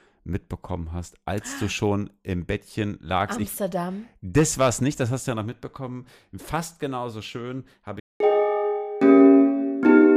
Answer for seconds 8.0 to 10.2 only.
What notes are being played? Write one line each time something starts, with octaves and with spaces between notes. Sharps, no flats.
G#4 D#5 G5
A#3 C#4 G4
B3 D#4 G4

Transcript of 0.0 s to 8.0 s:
mitbekommen hast, als du schon im Bettchen lagst. Ich, Amsterdam. das war es nicht, das hast du ja noch mitbekommen. Fast genauso schön habe